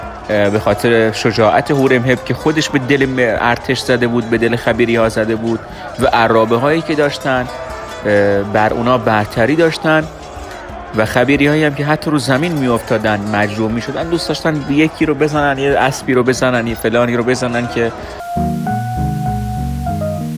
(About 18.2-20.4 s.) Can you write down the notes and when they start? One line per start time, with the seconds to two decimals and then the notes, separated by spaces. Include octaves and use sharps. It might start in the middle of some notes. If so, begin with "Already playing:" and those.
Already playing: F5
18.36 D#2 D#3 F#3 A#3
18.66 A#2 G#3 F#5
18.96 C#2 C3 D#3 G#3
19.26 C2 A#2 G#3 F#5
19.56 C#2 C#3 F#3 A#3
19.86 F#2 D#3 G#3 F5
20.01 D#5
20.18 D#3 A#3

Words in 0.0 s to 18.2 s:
به خاطر شجاعت هورمهب که خودش به دل ارتش زده بود به دل خبیری ها زده بود و عرابه هایی که داشتن بر اونا برتری داشتن و خبیری هایی هم که حتی رو زمین می افتادن مجروح می شدن. دوست داشتن یکی رو بزنن یه اسبی رو بزنن یه فلانی رو بزنن که